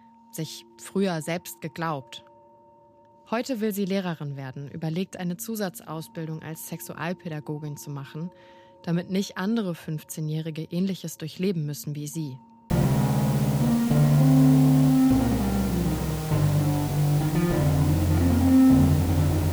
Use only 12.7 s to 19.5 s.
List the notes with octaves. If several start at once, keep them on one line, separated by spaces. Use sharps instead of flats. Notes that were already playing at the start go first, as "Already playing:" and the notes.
D2 C3 F3
G3
G#3
A#3
D2 D3 A#3
C4
C2 A#2 C4
A#3
G#3
G3
F3
D#3
G1 G2 D3
D3
D3
D#3
F3
F1 F2 D3 D#3
D3
D#3
F3
C4
A#3
C4
G1 F2 D3 A#3
G3
D#3
D3
D#3
D3
D#3